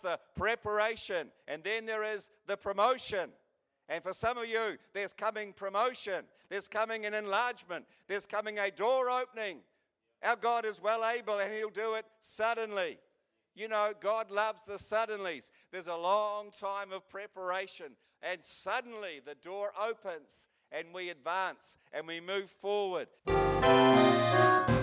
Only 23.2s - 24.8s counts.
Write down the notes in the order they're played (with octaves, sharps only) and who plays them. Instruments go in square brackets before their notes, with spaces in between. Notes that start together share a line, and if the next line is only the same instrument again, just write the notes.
[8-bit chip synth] G1 G4 [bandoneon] D#3 F3
[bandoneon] C3 G5 C6 [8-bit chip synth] B4 E5 A5
[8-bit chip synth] A#2 F4 D#5
[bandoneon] D#4 F#4 C#5
[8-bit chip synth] A1 D#2 A#2 [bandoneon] C5